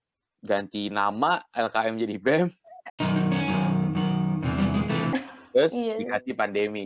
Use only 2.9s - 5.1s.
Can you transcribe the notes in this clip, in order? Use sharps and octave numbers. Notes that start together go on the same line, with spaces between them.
F#2 D#3 D#4
D#4
C#4
F#2 D#3
F#2 D#3
E2 C3 E3
G3
G#3
C3 E3 A3